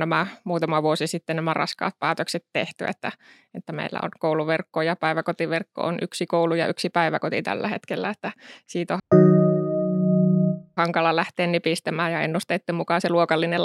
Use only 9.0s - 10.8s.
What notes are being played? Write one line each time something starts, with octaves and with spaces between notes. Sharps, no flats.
D#3 F#3 D#5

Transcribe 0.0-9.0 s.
nämä muutama vuosi sitten nämä raskaat päätökset tehty, että, että meillä on kouluverkko ja päiväkotiverkko on yksi koulu ja yksi päiväkoti tällä hetkellä, että siitä on